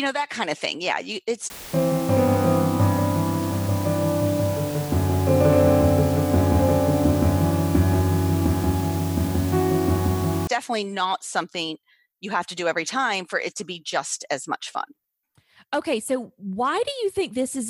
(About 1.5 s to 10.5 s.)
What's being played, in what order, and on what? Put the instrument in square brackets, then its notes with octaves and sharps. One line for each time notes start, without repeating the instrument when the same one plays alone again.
[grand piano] E3 C4
E3
G2 C4
B3
G2
B3
E3 C4
E3
G2
G2
E3
E3
G2
G2
E3 D4
E3
G2
G2
D3
D3
F#2
F#2
D3 C4
D3 D4
C4
F#2
F#2
D3
D3
F#2
F#2
C4
D3 D4
D3
F#2
F#2
E3
E3
F#2
F#2
E3
E3
F#2
F#2
E3
E3
F#2
F#2
E3 F#4
E3
F#2
F#2
E3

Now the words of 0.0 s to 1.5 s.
know, that kind of thing. Yeah, you, it's